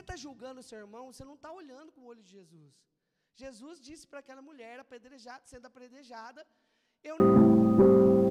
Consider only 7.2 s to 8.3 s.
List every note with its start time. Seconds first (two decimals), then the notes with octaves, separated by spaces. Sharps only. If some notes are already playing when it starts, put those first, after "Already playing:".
Already playing: A2 G3 C4 D#6
7.36 A2
7.78 G3 C4